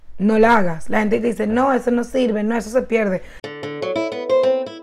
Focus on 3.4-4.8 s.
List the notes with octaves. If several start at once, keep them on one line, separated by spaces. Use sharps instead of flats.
D3
D3
F#3
E4
B3
C5
C4
E4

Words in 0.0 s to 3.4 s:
No la hagas. La gente te dice, no, eso no sirve, no, eso se pierde.